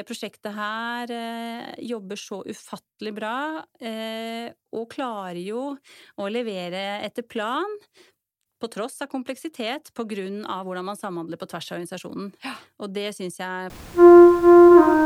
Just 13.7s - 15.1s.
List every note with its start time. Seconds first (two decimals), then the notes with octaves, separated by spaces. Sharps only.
13.96 F4
14.38 F4
14.70 F4
14.78 D#4